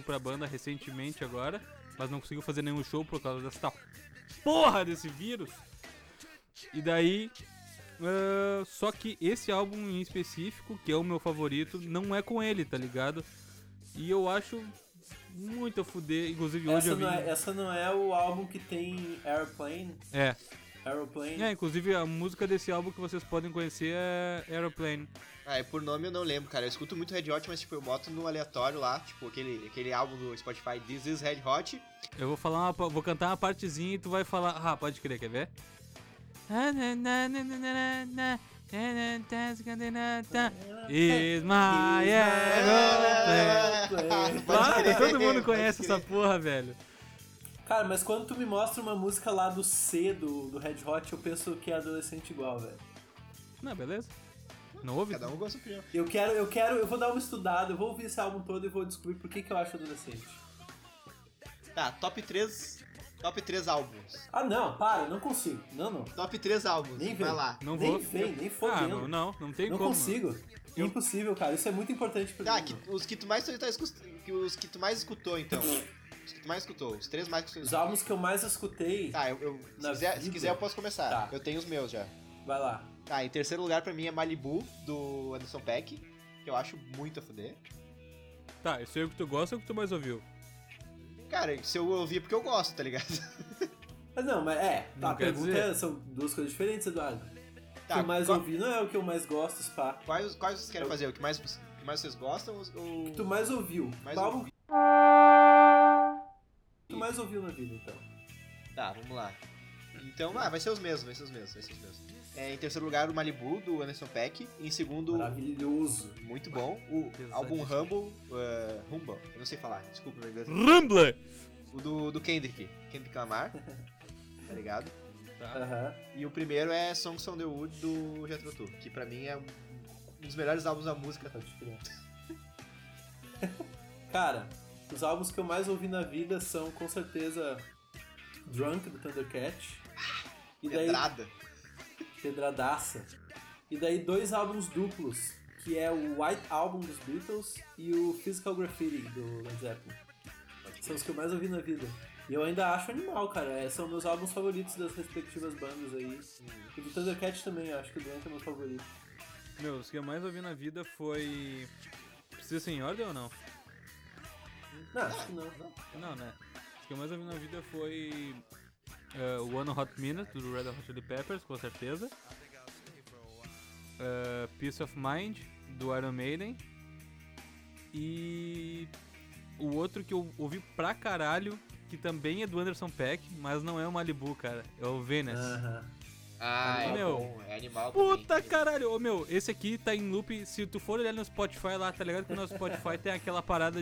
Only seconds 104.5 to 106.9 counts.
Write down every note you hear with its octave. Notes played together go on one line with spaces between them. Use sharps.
D4 G5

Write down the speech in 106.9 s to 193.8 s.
que tu mais ouviu na vida, então? Tá, vamos lá. Então, ah, vai ser os mesmos, vai ser os mesmos, vai ser os mesmos. É, em terceiro lugar, o Malibu, do Anderson Peck. Em segundo, Maravilhoso. muito bom, o álbum Humble, uh, Humble, eu não sei falar, desculpa meu inglês. Rumbler! O do, do Kendrick, Kendrick Lamar, tá ligado? Aham. E o primeiro é Songs on the Wood, do Jethro Tull, que pra mim é um dos melhores álbuns da música. Crer. Cara, os álbuns que eu mais ouvi na vida são com certeza Drunk do Thundercat. E daí Pedrada. Pedradaça. E daí dois álbuns duplos, que é o White Album dos Beatles e o Physical Graffiti do Led Zeppelin. São os que eu mais ouvi na vida. E eu ainda acho animal, cara. É, são meus álbuns favoritos das respectivas bandas aí. E do Thundercat também, eu acho que o Drunk é meu favorito. Meu, os que eu mais ouvi na vida foi. Precisa ser em ordem ou não? Não, acho que não. Não, né? Os que eu mais ouvi na vida foi. eh, One Hot Minute do Red Hot Chili Peppers, com certeza. Eh, Peace of Mind do Iron Maiden. E. O outro que eu ouvi pra caralho, que também é do Anderson Peck, mas não é o Malibu, cara. É o Venus. Aham. Ah, é Meu. bom, é animal Puta também. caralho, ô meu, esse aqui tá em loop. Se tu for olhar no Spotify lá, tá ligado que no Spotify tem aquela parada